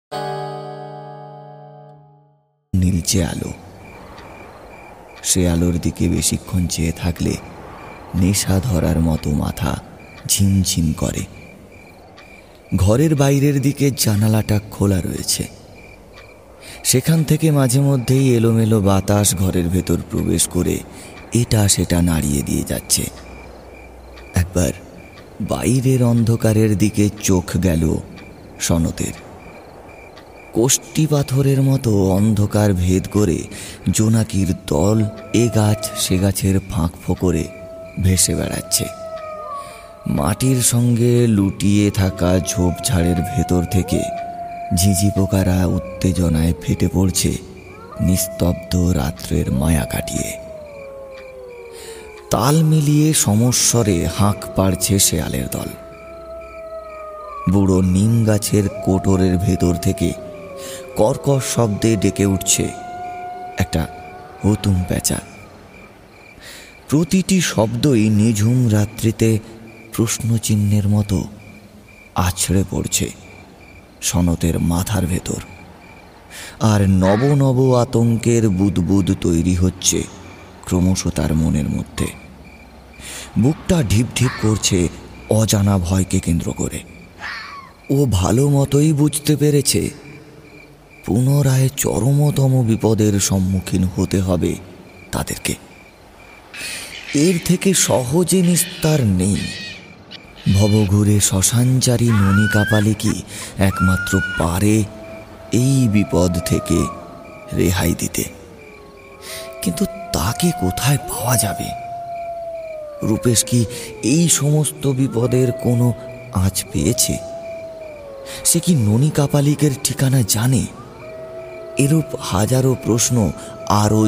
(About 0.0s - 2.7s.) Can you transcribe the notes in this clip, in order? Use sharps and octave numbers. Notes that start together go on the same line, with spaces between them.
D3 G#3 G4 G#4 F#5 C#6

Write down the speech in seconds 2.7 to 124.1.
নীলচে আলো। সে আলোর দিকে বেশিক্ষণ চেয়ে থাকলে নেশা ধরার মতো মাথা ঝিমঝিম করে। ঘরের বাইরের দিকে জানালাটা খোলা রয়েছে। সেখান থেকে মাঝে মধ্যেই এলোমেলো বাতাস ঘরের ভেতর প্রবেশ করে এটা সেটা নাড়িয়ে দিয়ে যাচ্ছে। একবার বাইরের অন্ধকারের দিকে চোখ গেল সনতের। কোষ্টি পাথরের মতো অন্ধকার ভেদ করে জোনাকির দল এ গাছ সে গাছের ফাঁক ফোকরে ভেসে বেড়াচ্ছে। মাটির সঙ্গে লুটিয়ে থাকা ঝোপঝাড়ের ভেতর থেকে ঝিঝি পোকারা উত্তেজনায় ফেটে পড়ছে নিস্তব্ধ রাত্রের মায়া কাটিয়ে। তাল মিলিয়ে সমস্বরে হাঁক পাড়ছে শেয়ালের দল। বুড়ো নিম গাছের কোটরের ভেতর থেকে কর্কশ শব্দে ডেকে উঠছে একটা হুতুম পেঁচা প্রতিটি শব্দই নিঝুম রাত্রিতে প্রশ্নচিহ্নের মতো আছড়ে পড়ছে সনতের মাথার ভেতর। আর নব নব আতঙ্কের বুদবুদ তৈরি হচ্ছে ক্রমশ তার মনের মধ্যে। বুকটা ঢিপ ঢিপ করছে অজানা ভয়কে কেন্দ্র করে। ও ভালো মতোই বুঝতে পেরেছে, পুনরায় চরমতম বিপদের সম্মুখীন হতে হবে তাদেরকে। এর থেকে সহজে নিস্তার নেই। ভবঘুরে শ্মশানচারী ননী কাপালে কি একমাত্র পারে এই বিপদ থেকে রেহাই দিতে? কিন্তু তাকে কোথায় পাওয়া যাবে? রূপেশ কি এই সমস্ত বিপদের কোনো আঁচ পেয়েছে? সে কি ননী কাপালিকের ঠিকানা জানে? এরূপ হাজারো প্রশ্ন আরও